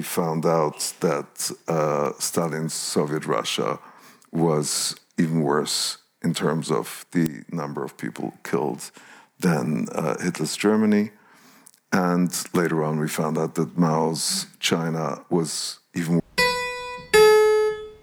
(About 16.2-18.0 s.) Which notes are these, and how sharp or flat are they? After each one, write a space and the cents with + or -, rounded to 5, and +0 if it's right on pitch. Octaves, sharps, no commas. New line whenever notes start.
B4 +0
A4 -45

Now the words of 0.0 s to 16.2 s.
found out that uh, Stalin's Soviet Russia was even worse in terms of the number of people killed than uh, Hitler's Germany. And later on, we found out that Mao's China was even